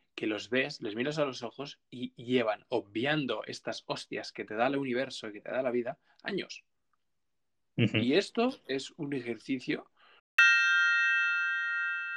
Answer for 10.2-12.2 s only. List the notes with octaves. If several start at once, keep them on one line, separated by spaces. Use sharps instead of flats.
F6 G6 A#6 E7